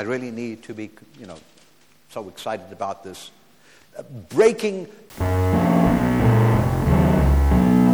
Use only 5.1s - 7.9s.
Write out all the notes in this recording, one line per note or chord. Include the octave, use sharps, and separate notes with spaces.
F#2
F3 A#3 C#4
B1
A#2 G#3
F1
D#2 C#3 F#3
C#2
B2 F#3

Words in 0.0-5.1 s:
really need to be, you know, so excited about this? Uh, breaking